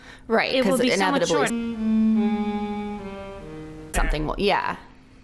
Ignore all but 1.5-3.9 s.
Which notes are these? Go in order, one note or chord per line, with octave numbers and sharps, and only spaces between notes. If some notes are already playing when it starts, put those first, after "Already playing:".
Already playing: A#3
A3
G#3
G3
D#3